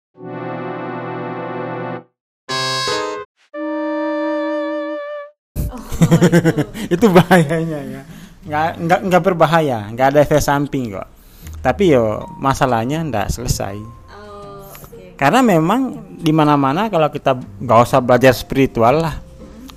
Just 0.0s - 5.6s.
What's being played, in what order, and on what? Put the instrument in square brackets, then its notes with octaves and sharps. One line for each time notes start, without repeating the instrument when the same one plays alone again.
[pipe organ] B2 E3 F3 C4 D4 F#4
[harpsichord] C3 [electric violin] C5 [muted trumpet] C#5
[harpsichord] D#4 A4 [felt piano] G#4 B4
[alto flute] D#4 [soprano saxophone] D5